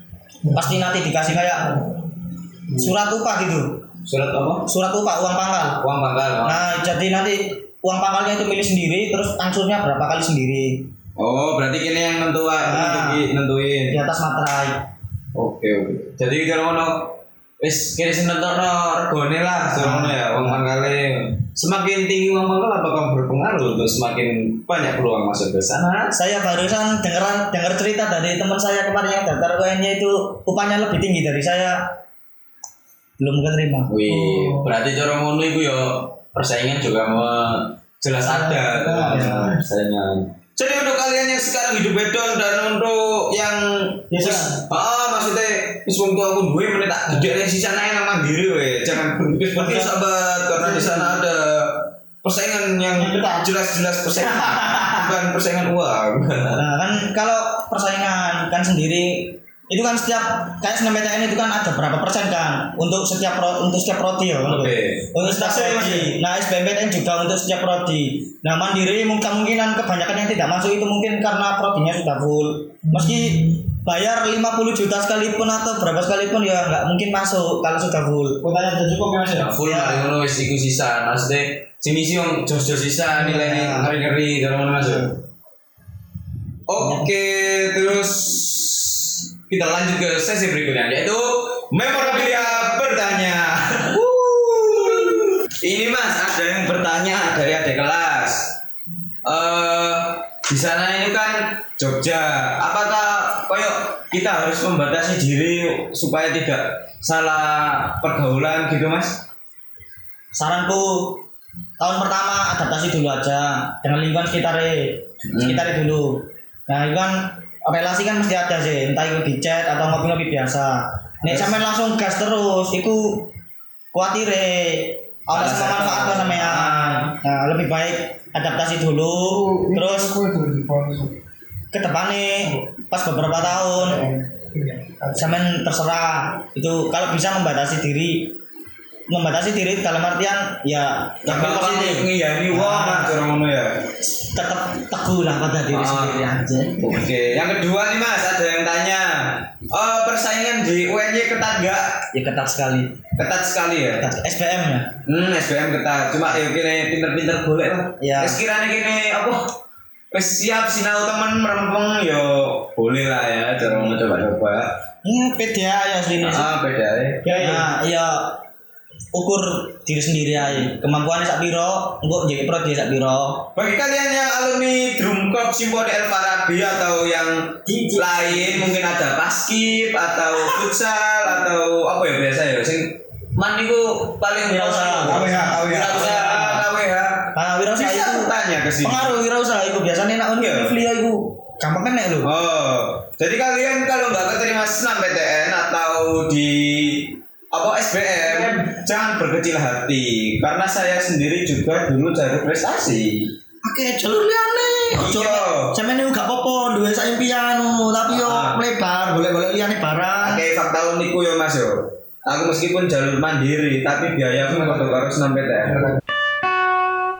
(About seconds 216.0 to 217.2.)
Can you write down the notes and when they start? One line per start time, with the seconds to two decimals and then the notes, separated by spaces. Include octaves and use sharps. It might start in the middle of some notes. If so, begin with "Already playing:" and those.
216.09 D5
216.43 F#4